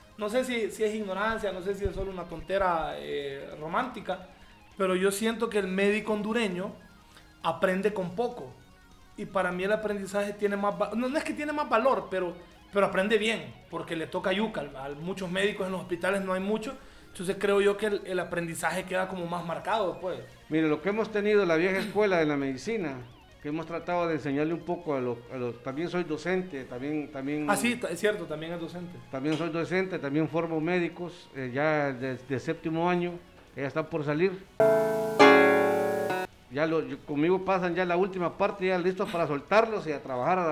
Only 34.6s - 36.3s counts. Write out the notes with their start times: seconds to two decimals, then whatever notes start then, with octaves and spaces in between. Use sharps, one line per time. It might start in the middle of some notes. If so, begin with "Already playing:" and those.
Already playing: E2 C#3 A3
35.19 A2 F#3 C#4 G#4 D5
36.10 F#3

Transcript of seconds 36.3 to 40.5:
ya lo, conmigo pasan ya la última parte, ya listos para soltarlos y a trabajar